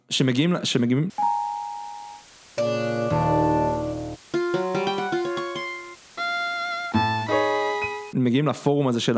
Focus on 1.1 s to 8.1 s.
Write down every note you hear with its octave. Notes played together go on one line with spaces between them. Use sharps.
G#5 A#5
A#2 C#3 D4
D#1 D#2 A5
F4
F#3
G3
G5
F#5
F4
C#5
C#6
C6
F5
A2 A5
D#4 G#4 C#5 B5
D#7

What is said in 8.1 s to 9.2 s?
מגיעים לפורום הזה של